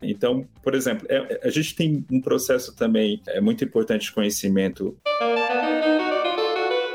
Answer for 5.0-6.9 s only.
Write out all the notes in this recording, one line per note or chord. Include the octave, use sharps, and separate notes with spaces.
D5
A#3
A5
B3
D#4
D#4
F#4
D5
F4
A4
F#4
B4